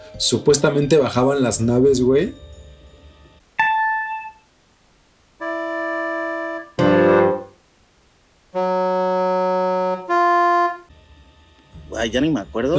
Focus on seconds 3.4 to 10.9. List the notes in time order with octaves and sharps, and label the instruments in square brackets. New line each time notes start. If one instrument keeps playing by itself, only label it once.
[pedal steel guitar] A5
[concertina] E4 D5
[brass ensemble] G2 [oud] F3 [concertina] D4 C5
[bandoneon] F#3
F4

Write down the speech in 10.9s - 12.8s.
Ay, ya ni me acuerdo.